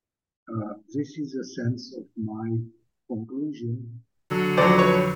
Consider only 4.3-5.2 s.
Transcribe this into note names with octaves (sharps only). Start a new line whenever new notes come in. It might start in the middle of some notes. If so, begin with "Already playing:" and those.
Already playing: D3 F#3
F2 D3 F#3 C5 D5
B4 C#5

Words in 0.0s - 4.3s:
Uh, this is a sense of my conclusion,